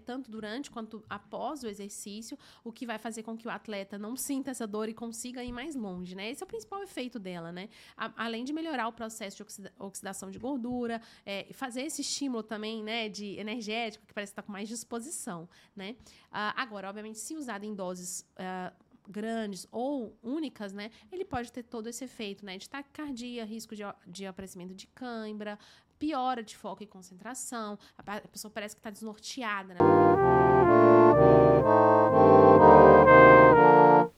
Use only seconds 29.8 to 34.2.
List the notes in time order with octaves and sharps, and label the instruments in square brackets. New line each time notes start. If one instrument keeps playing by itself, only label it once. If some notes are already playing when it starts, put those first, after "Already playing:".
Already playing: [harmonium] G2 D#3 A#3 [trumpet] F4
[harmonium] D2 C3 F3 [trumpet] G4
[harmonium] A#2 A3 D4 [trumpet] F4
[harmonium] D2 C3 D#3 [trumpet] D5
[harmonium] A2 A3 D#4 [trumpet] C5
[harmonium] G2 D#3 A3 C4
D#2 D3 G3 A#3 D#4
[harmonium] D2 C3 D#3 A#3 D#4 [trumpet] C5
[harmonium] D3 F3 A#3 D4 [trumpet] A#4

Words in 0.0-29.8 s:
Tanto durante quanto após o exercício, o que vai fazer com que o atleta não sinta essa dor e consiga ir mais longe, né? Esse é o principal efeito dela, né? A, além de melhorar o processo de oxida oxidação de gordura, é, fazer esse estímulo também, né? De energético, que parece estar com mais disposição né? Uh, agora, obviamente, se usado em doses uh, grandes ou únicas, né, ele pode ter todo esse efeito, né, de taquicardia, risco de, de aparecimento de cãibra, piora de foco e concentração, a pessoa parece que está desnorteada, né?